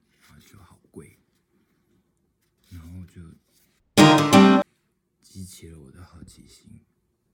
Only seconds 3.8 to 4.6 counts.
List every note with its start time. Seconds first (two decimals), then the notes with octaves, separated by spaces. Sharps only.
3.98 D3 D#3 D#4 F4 A#4 A#5
4.18 D3
4.33 G3 A3 C4 D4